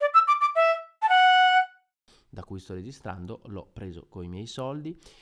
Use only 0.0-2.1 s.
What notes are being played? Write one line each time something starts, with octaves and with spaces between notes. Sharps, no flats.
D5
E6
D6
D6
E5
A5
F#5